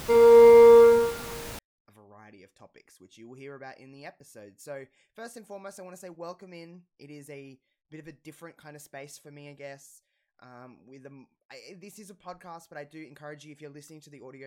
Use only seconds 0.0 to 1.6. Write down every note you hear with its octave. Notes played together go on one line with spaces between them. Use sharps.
A#3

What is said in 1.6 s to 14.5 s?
a variety of topics, which you will hear about in the episode. So, first and foremost, I want to say welcome in. It is a bit of a different kind of space for me, I guess. Um, with them, this is a podcast, but I do encourage you if you're listening to the audio